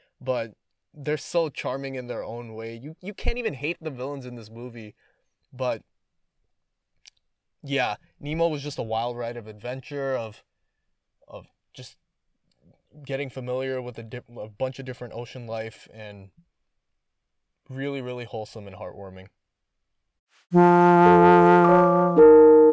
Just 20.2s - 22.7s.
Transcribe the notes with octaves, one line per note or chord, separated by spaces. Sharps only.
F3
A4
C#5 D6
D#4 A#4 A5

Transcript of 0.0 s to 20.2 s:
but they're so charming in their own way. You you can't even hate the villains in this movie, but yeah, Nemo was just a wild ride of adventure of of just getting familiar with a, di- a bunch of different ocean life and really really wholesome and heartwarming.